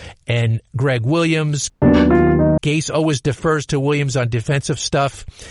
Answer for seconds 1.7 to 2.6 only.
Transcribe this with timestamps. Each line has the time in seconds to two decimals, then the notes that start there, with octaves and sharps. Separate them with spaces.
1.82 D#2 D#3 F#3 B3 D4
2.10 F4
2.39 D#4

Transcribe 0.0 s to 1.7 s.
and Gregg Williams.